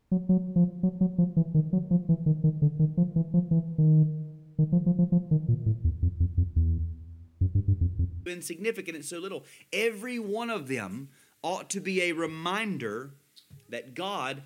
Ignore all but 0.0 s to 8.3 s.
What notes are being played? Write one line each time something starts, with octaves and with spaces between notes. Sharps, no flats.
F#3
F#3
F3
F#3
F#3
F3
E3
D#3
F#3
F3
E3
D#3
D#3
D3
D#3
F3
E3
F3
E3
D#3
D#3
F3
F3
F3
F3
D#3
A#2
A2
E2
F2
F2
F2
E2
F#2
G2
G2
F2
F2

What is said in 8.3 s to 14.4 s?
insignificant, it's so little. Every one of them ought to be a reminder that God